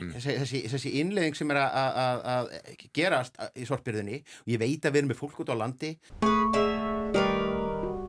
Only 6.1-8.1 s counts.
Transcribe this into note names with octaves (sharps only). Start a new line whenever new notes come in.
A3 G#4 B4 C#6
D3 G#3 E5
D#3 G3 G4 A#4 B4 D5
F#4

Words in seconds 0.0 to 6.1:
Mm. þessi, þessi, þessi innlegging sem er að gerast í sortbyrðinni og ég veit að við erum með fólk út á landi